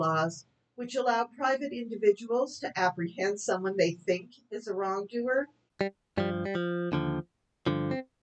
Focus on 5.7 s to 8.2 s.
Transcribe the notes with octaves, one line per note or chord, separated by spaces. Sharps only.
G3
G2 F3 G3
G3
F3
D#2 D3 F3
G2 D3 F3
C4